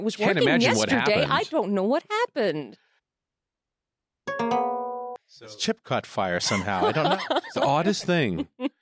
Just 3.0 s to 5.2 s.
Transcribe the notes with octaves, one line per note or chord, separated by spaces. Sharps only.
C#5
A#3
B3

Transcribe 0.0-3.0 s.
It was Can't working yesterday. I don't know what happened.